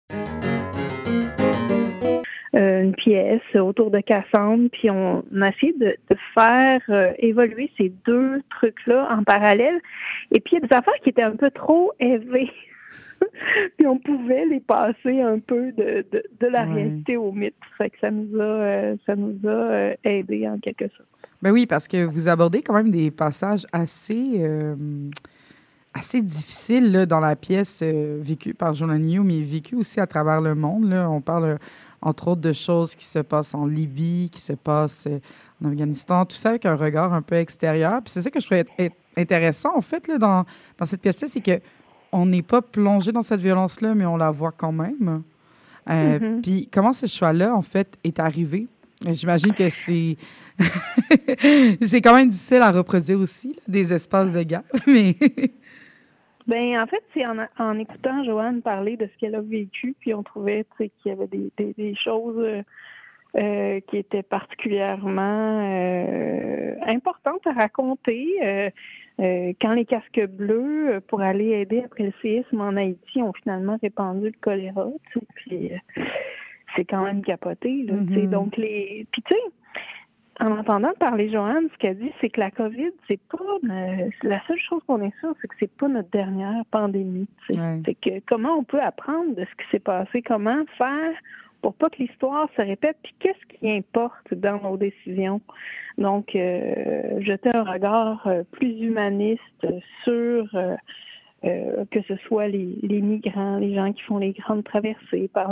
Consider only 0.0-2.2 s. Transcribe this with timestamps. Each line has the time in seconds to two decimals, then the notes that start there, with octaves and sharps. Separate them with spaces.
0.10 D#3 G#3
0.26 D#2
0.42 C#3 F#3 A#3
0.57 F#2
0.73 C#3 F3 A3 C#4
0.89 C3
1.05 F3 A#3
1.21 D2
1.38 C3 D#3 G#3 C4
1.53 A#2
1.69 G3 A#3 D4
1.85 F#3
2.01 B3 E4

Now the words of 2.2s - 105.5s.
une pièce autour de Cassandre, puis on, a essayé de, faire euh, évoluer ces deux trucs-là en parallèle. Et puis il y a des affaires qui étaient un peu trop élevées. puis on pouvait les passer un peu de, de, la réalité au mythe. Fait que ça nous a, euh, ça nous a aidé en quelque sorte. Ben oui, parce que vous abordez quand même des passages assez assez difficiles là, dans la pièce vécue par Joanne mais vécue aussi à travers le monde. Là. On parle entre autres de choses qui se passent en Libye, qui se passent euh, en Afghanistan, tout ça avec un regard un peu extérieur. Puis c'est ça que je trouvais intéressant, en fait, là, dans, dans cette pièce-là, c'est que on n'est pas plongé dans cette violence-là, mais on la voit quand même. Euh, mm-hmm. Puis comment ce choix-là, en fait, est arrivé? J'imagine que c'est c'est quand même difficile à reproduire aussi, des espaces de guerre, mais Ben en fait, c'est en, en, écoutant Joanne parler de ce qu'elle a vécu, puis on trouvait qu'il y avait des, des, choses euh, euh, qui étaient particulièrement euh, importantes à raconter. quand les casques bleus, pour aller aider après le séisme en Haïti, ont finalement répandu le choléra, puis c'est quand même capoté. Là, mm-hmm. Donc les, puis tu sais en entendant parler Joanne, ce qu'elle dit, c'est que la COVID, c'est pas la seule chose qu'on est sûr, c'est que c'est pas notre dernière pandémie. C'est que comment on peut apprendre de ce qui s'est passé, comment faire pour pas que l'histoire se répète, puis qu'est-ce qui importe dans nos décisions? Donc, euh, jeter un regard euh, plus humaniste sur euh, euh, que ce soit les, les migrants, les gens qui font les grandes traversées par